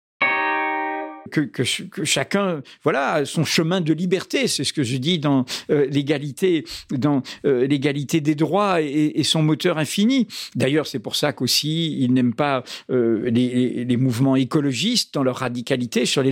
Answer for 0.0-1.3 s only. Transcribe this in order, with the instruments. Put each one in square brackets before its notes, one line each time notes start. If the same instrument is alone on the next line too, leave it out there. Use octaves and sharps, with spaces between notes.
[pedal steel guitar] D#4 G4 C#5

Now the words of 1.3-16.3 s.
que, que, chacun, voilà, son chemin de liberté. C'est ce que je dis dans euh, l'égalité, dans euh, l'égalité des droits et son moteur infini. D'ailleurs, c'est pour ça qu'aussi ils n'aiment pas euh, les, mouvements écologistes dans leur radicalité sur les